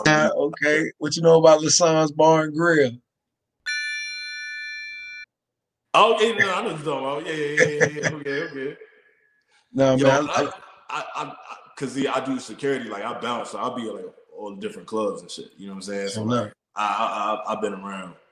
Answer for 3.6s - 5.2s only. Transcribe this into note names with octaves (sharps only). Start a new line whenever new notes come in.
F#6 A6 D7